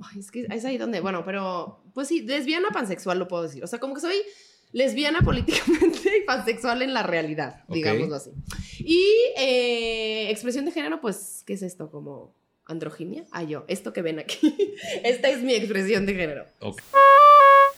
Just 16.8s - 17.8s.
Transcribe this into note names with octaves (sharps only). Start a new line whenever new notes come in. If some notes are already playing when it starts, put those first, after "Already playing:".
C#5
D5
C#5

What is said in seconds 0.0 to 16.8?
ay, es que es ahí donde. Bueno, pero. Pues sí, lesbiana pansexual lo puedo decir. O sea, como que soy lesbiana políticamente y pansexual en la realidad, Ok. digámoslo así. Y eh, expresión de género, pues, ¿qué es esto? Como androginia. Ah, yo, esto que ven aquí. Esta es mi expresión de género. Ok.